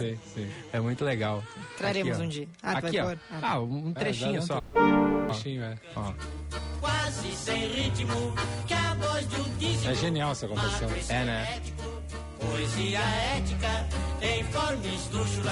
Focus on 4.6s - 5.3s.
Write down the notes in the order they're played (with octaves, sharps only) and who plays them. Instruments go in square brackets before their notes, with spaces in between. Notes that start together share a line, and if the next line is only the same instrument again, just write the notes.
[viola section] D3 G3 A#3 D4 A#4